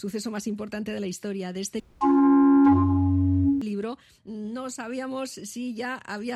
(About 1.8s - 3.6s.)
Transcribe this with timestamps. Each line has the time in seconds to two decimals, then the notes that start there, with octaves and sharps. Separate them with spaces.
2.02 C#4 F4
2.66 F#2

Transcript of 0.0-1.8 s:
suceso más importante de la historia de este